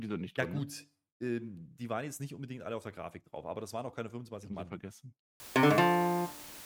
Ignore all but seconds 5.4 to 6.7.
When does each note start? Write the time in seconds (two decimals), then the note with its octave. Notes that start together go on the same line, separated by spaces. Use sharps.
5.56 C3
5.63 D3
5.70 G#2
5.78 F3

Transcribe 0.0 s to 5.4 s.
Die sind nicht drin. Ja ne? gut, ähm, die waren jetzt nicht unbedingt alle auf der Grafik drauf, aber das waren auch keine 25 Mann. vergessen.